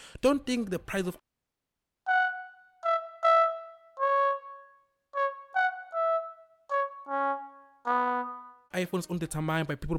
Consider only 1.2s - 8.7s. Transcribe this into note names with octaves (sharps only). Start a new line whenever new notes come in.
F#5
E5
E5
C#5
C#5
F#5
E5
C#5
C#4
B3